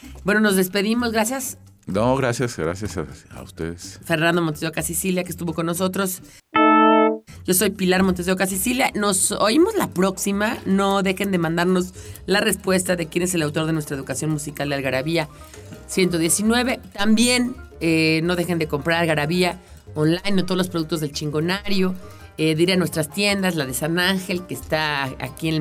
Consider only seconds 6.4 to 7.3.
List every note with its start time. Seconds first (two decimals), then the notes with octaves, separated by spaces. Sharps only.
6.56 A3 D#4 A4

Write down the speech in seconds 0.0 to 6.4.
Bueno, nos despedimos. Gracias, No, gracias, gracias a, a ustedes. Fernando Montes de Oca Sicilia, que estuvo con nosotros.